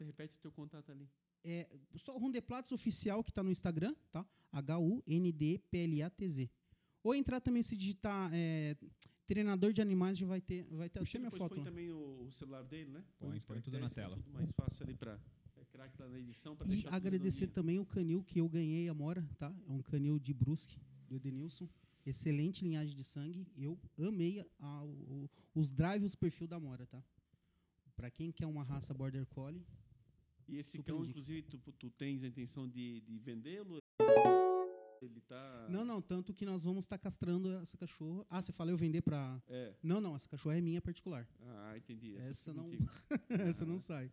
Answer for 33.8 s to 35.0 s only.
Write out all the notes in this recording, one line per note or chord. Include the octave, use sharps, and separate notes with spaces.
A4
C#5
G#5
F#4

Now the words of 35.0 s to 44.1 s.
Ele tá. Não, não, tanto que nós vamos estar castrando essa cachorra. Ah, você falou eu vender pra. É. Não, não, essa cachorra é minha particular. Ah, entendi. Essa fica não- essa não sai.